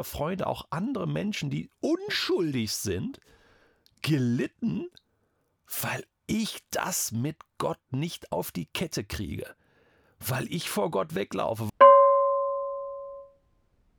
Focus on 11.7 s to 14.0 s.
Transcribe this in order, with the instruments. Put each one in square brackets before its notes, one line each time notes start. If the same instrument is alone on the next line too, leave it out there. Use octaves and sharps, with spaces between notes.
[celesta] C#5 C6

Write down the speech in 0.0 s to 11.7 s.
Freunde, auch andere Menschen, die unschuldig sind, gelitten, weil ich das mit Gott nicht auf die Kette kriege, weil ich vor Gott weglaufe,